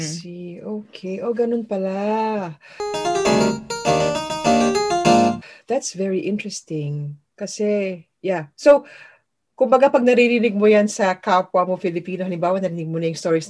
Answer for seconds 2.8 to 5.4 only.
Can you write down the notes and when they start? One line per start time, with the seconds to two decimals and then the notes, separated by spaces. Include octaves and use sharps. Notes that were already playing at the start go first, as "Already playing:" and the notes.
Already playing: G#4
2.94 D#4
3.05 F4
3.15 G4
3.25 D2 C3 D#3 G3 D4 G#4
3.41 A#4
3.70 A#4
3.85 D#2 D#3 A#3 D4
4.00 D4
4.15 D#4
4.30 D#4
4.45 D#2 D#3 A#3 D4
4.61 G4
4.75 G#4
4.90 F4
5.05 G#2 F3 A#3 D4 F4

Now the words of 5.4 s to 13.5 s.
That's very interesting. Kasi, yeah. So, kumbaga pag naririnig mo yan sa kapwa mo Filipino, halimbawa narinig mo na yung stories